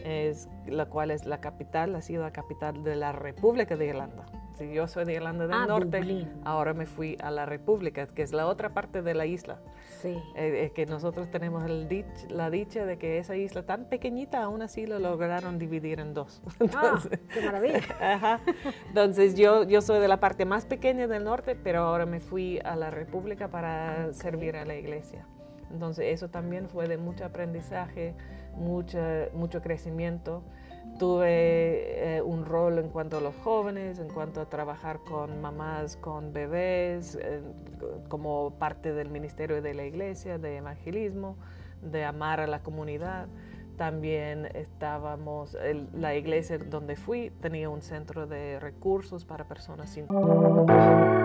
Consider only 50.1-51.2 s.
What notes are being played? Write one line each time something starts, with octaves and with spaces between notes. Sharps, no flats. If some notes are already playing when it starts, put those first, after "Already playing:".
Already playing: G3
E3
A2 F#4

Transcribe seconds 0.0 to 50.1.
es, la cual es la capital, ha sido la capital de la República de Irlanda. Si yo soy de Irlanda del Ah, Norte, Dublín. ahora me fui a la República, que es la otra parte de la isla. Sí. Eh, eh, que nosotros tenemos el dich- la dicha de que esa isla tan pequeñita, aún así lo lograron dividir en dos. Ah, Entonces, qué maravilla. Ajá. Entonces yo, yo soy de la parte más pequeña del norte, pero ahora me fui a la República para servir a la iglesia. Entonces eso también fue de mucho aprendizaje, mucha, mucho crecimiento. Tuve eh, un rol en cuanto a los jóvenes, en cuanto a trabajar con mamás, con bebés, como parte del ministerio de la iglesia, de evangelismo, de amar a la comunidad. También estábamos, el- la iglesia donde fui tenía un centro de recursos para personas sin